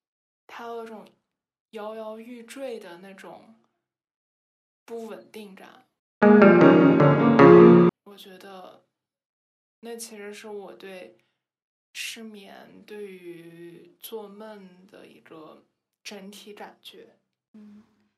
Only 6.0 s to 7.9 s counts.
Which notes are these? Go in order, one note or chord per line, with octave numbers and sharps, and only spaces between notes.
G#3 A#3
F3 G3
D#3 C#4
C#4
D3 C#4
A#3
C#3 F3
A#3